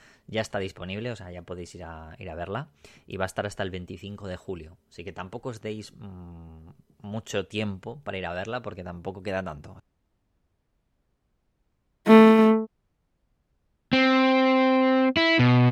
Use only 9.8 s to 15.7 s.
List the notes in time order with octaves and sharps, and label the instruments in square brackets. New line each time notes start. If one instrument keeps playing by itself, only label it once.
[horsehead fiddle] A3
[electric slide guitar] C4
E4
B2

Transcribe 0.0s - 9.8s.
ya está disponible, o sea, ya podéis ir a, ir a verla. Y va a estar hasta el 25 de julio. Así que tampoco os deis mm, mucho tiempo para ir a verla, porque tampoco queda tanto.